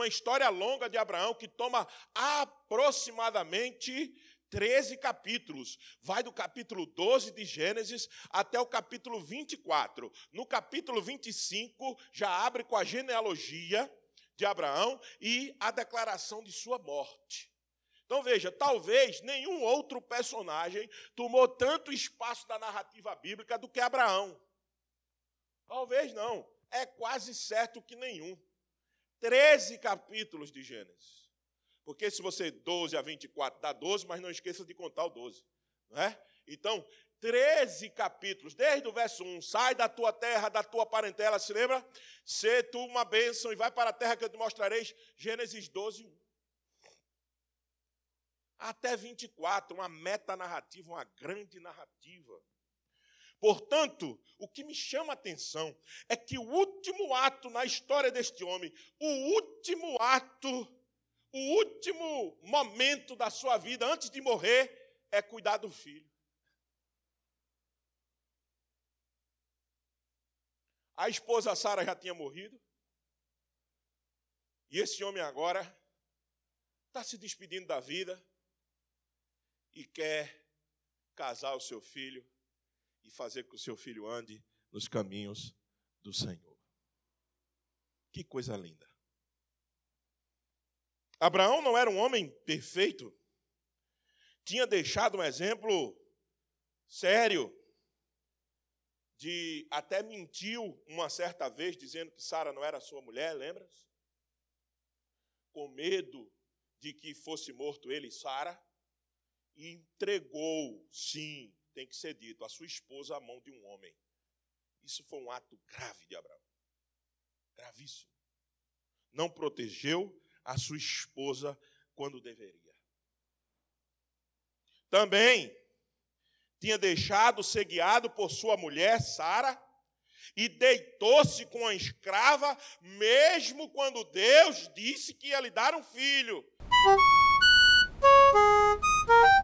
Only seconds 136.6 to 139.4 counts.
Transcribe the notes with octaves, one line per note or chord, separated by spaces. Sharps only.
B5
G4
C#6
F#6
C#5
G#4
D#6
A#4
G5